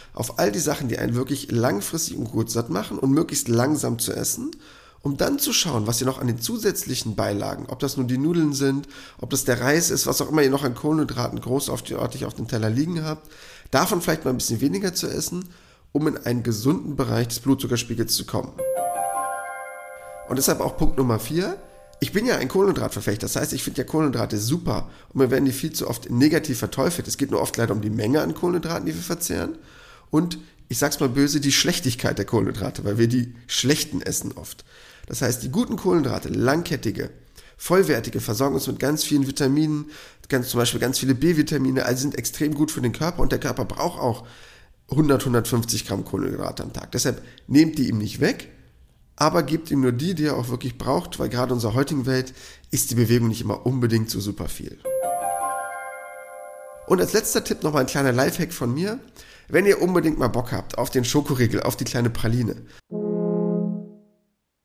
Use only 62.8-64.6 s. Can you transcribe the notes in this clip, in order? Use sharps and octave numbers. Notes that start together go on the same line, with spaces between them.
F3 G#3